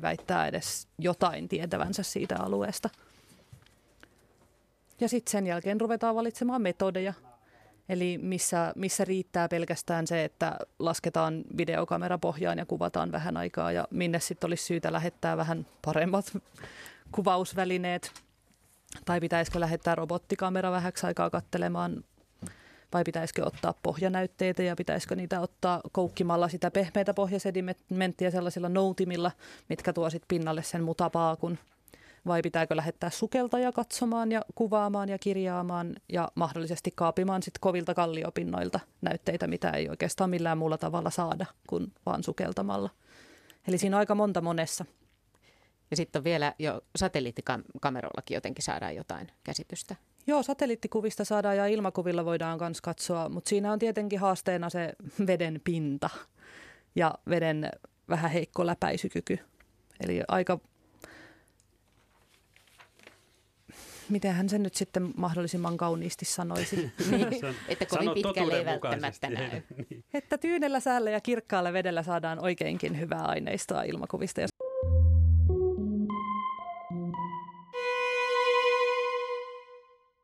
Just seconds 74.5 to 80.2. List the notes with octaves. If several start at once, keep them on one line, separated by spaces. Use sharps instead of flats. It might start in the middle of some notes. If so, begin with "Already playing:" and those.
C5
E2
F#4
G#3
C6
F5
F3
B5
B4 C6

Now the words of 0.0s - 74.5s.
väittää edes jotain tietävänsä siitä alueesta. Ja sitten sen jälkeen ruvetaan valitsemaan metodeja, Eli missä, missä riittää pelkästään se, että lasketaan videokamera pohjaan ja kuvataan vähän aikaa ja minne sitten olisi syytä lähettää vähän paremmat kuvausvälineet. Tai pitäisikö lähettää robottikamera vähäksi aikaa kattelemaan vai pitäisikö ottaa pohjanäytteitä ja pitäisikö niitä ottaa koukkimalla sitä pehmeitä pohjasedimenttiä sellaisilla noutimilla, mitkä tuo sitten pinnalle sen mutapaakun vai pitääkö lähettää sukeltaja katsomaan ja kuvaamaan ja kirjaamaan ja mahdollisesti kaapimaan sitten kovilta kalliopinnoilta näytteitä, mitä ei oikeastaan millään muulla tavalla saada kuin vaan sukeltamalla. Eli siinä on aika monta monessa. Ja sitten on vielä jo satelliittikamerollakin jotenkin saadaan jotain käsitystä. Joo, satelliittikuvista saadaan ja ilmakuvilla voidaan myös katsoa, mutta siinä on tietenkin haasteena se veden pinta ja veden vähän heikko läpäisykyky. Eli aika miten hän sen nyt sitten mahdollisimman kauniisti sanoisi. niin, että kovin pitkälle ei välttämättä näy. niin. Että tyynellä säällä ja kirkkaalla vedellä saadaan oikeinkin hyvää aineistoa ilmakuvista ja mm.